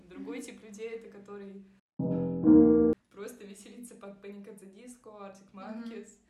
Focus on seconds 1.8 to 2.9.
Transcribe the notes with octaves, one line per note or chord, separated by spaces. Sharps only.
F1
D#2 D#3 A#3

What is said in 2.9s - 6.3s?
просто веселится под Panic at the Disco, Arctic Monkeys.